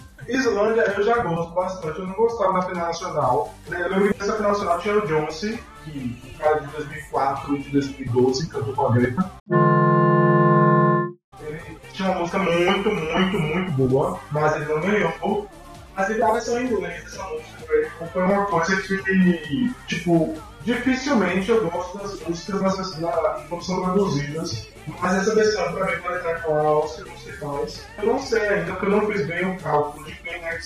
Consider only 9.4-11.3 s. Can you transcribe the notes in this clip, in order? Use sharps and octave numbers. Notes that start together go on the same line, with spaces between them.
D3 E3 G#3 F4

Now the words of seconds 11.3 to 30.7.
Ele tinha uma música muito, muito, muito boa, mas ele não ganhou. Mas ele tava em inglês essa música, velho. Foi uma coisa que, tipo, dificilmente eu gosto das músicas nas na, quando são traduzidas. Mas essa versão pra mim vai estar com a Áustria, não sei quais. Eu não sei ainda, porque eu não fiz bem o cálculo de quem é que